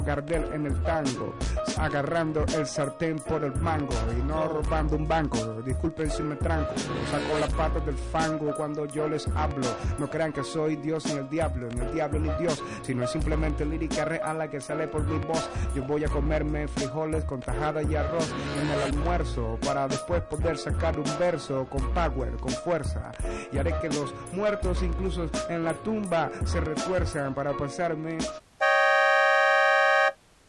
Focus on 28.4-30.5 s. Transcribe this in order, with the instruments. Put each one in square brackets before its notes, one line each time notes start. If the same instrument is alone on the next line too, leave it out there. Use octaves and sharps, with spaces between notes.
[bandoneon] C#5 D#5 G5